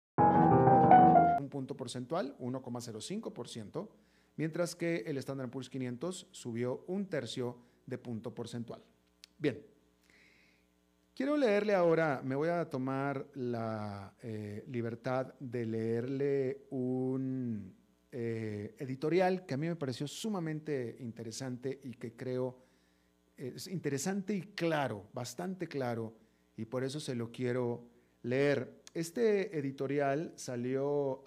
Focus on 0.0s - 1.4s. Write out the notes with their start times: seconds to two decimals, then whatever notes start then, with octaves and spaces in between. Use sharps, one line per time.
0.18 F#1 G#5
0.31 E2 G#5
0.43 G5
0.51 C3
0.67 F#1 G5
0.83 F#1
0.91 F#5
0.98 E2
1.15 F5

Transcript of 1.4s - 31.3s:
un punto porcentual, 1,05%, mientras que el Standard Poor's 500 subió un tercio de punto porcentual. Bien, quiero leerle ahora, me voy a tomar la eh, libertad de leerle un eh, editorial que a mí me pareció sumamente interesante y que creo es interesante y claro, bastante claro, y por eso se lo quiero leer. Este editorial salió